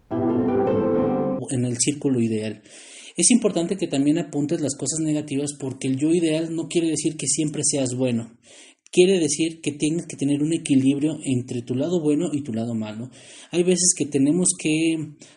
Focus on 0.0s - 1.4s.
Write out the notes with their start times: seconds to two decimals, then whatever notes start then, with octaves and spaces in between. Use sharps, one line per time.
0.11 B2 E4 G4
0.29 F4 A4
0.39 G3 C4
0.48 G4 B4
0.66 E2 A4 C5
0.95 D3 G3 C4